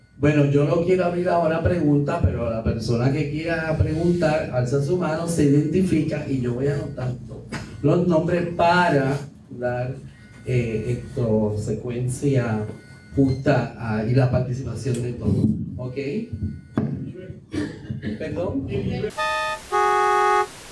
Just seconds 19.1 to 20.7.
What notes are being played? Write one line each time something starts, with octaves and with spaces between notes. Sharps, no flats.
D#5 A5
F#4 G#4